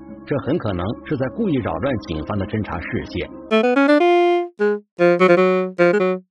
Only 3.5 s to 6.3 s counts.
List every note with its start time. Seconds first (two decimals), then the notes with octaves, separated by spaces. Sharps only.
3.52 A3
3.63 B3
3.76 C#4
3.88 D4
4.00 F4
4.60 G#3
5.00 F3
5.20 F#3
5.28 F3
5.37 F#3
5.79 F3
5.93 G#3
6.00 F#3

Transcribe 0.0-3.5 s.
这很可能是在故意扰乱警方的侦查视线。